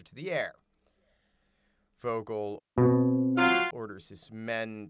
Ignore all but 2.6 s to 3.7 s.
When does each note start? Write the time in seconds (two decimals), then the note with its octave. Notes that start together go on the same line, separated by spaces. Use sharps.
2.78 B2 C4
3.37 F#3 F4 F5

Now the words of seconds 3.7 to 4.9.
orders his men